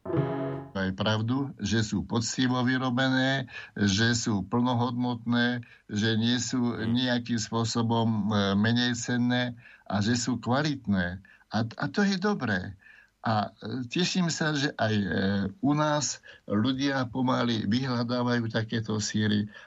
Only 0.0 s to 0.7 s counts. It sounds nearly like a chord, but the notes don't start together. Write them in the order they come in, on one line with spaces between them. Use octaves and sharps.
F#2 F3 E3 C#3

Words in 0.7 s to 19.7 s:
aj pravdu, že sú poctivo vyrobené, že sú plnohodnotné, že nie sú nejakým spôsobom e, menej cenné a že sú kvalitné. A, a to je dobré. A e, teším sa, že aj e, u nás ľudia pomaly vyhľadávajú takéto síry